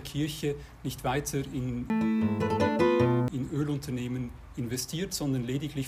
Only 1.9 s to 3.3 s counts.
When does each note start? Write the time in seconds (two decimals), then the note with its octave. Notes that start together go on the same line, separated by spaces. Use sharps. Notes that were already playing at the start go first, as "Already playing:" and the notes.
Already playing: A3
2.01 E4
2.21 G#2
2.40 A3 B4
2.50 A4
2.60 B3 D4 B4
2.79 B3 F4 B4
3.00 B2